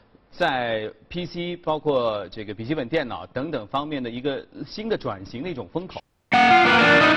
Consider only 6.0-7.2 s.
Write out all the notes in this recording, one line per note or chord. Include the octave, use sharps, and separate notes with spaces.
A#3 F#5
F4
A#3 B4
D4 A#4
D#4 E4